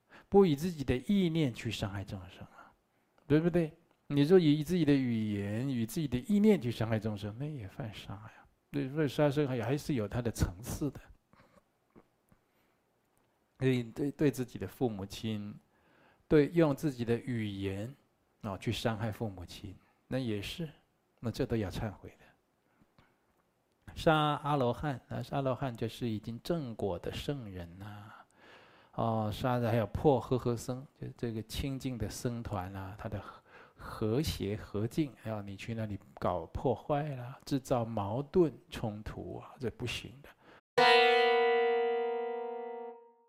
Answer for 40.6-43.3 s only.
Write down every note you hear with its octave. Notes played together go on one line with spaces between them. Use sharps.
A#3 B3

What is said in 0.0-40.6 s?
不以自己的意念去伤害众生啊，对不对？你说以自己的语言与自己的意念去伤害众生，那也犯杀呀。对，所以杀生还还是有它的层次的。对对对自己的父母亲，对用自己的语言啊去伤害父母亲，那也是，那这都要忏悔的。杀阿罗汉啊，杀阿罗汉就是已经正果的圣人呐。哦，杀的还有破和合僧，就这个清净的僧团啊，他的和谐和敬，要你去那里搞破坏啦，制造矛盾冲突啊，这不行的。